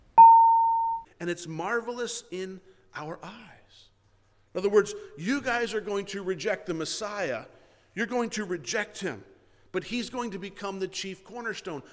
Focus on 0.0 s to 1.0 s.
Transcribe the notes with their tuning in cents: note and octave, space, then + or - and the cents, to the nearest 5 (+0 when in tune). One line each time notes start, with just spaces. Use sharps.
A#5 -35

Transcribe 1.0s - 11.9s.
and it's marvelous in our eyes. In other words, you guys are going to reject the Messiah. You're going to reject him. But he's going to become the chief cornerstone.